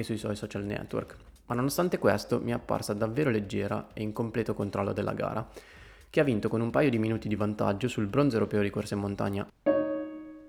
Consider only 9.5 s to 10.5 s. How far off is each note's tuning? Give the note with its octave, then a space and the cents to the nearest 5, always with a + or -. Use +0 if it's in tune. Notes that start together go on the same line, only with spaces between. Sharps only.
D#4 +0 C#5 +0